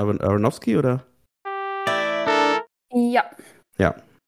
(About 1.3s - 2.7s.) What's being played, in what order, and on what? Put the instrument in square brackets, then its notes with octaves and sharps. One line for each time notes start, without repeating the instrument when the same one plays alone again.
[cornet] G4
[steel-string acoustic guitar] E3 A3 E4 [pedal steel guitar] D5
[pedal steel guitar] D4 [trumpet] A4 [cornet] A#4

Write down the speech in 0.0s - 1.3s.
Aronofsky oder?